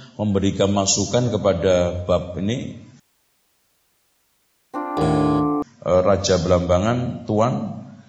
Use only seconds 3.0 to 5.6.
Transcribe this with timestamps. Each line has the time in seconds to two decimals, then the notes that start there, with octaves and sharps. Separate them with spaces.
4.74 C4 D4 F4
4.97 D#2 A2 D3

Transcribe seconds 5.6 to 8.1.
eh, Raja Belambangan, Tuan,